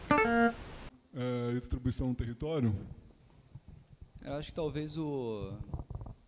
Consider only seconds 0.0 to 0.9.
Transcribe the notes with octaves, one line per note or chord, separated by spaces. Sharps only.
D4
A4
A#3